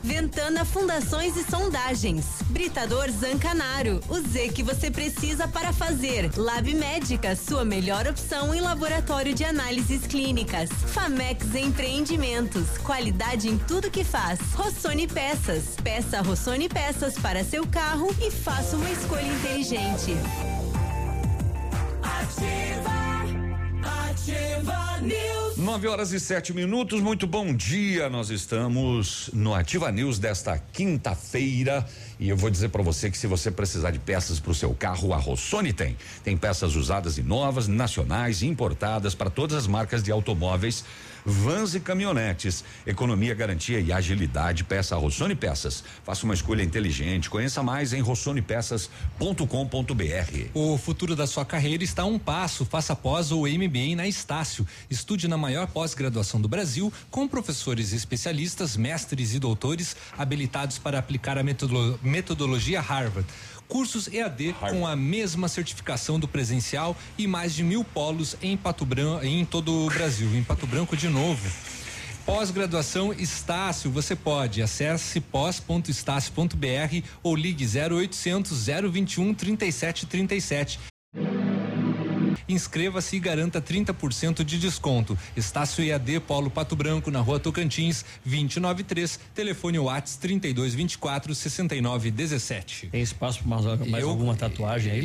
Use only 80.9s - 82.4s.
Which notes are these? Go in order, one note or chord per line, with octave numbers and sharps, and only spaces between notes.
A2 D#3 E3 G3 B3